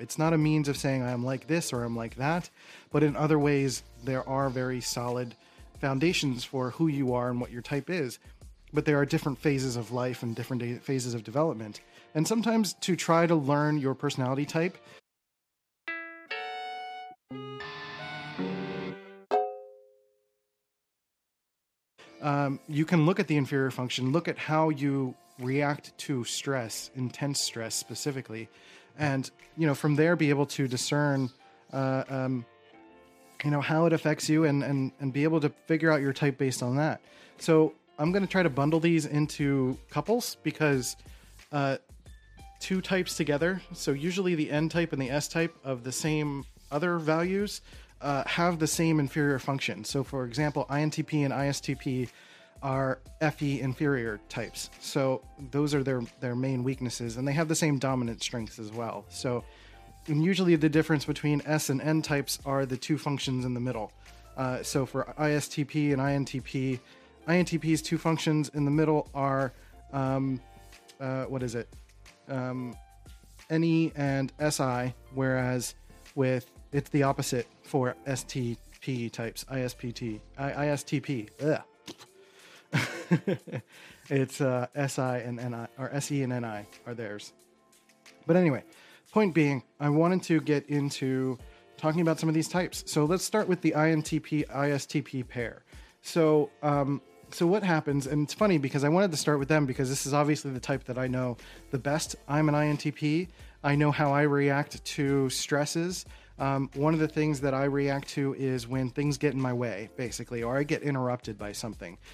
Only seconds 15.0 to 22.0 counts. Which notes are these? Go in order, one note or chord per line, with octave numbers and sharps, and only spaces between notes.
E4
A4 A#4 C#5 F#5
C3 G#4
D#2 D3 A6
D#5 F#5
F#3 G3 C#4 A#4 B4
G#4 C5 F#5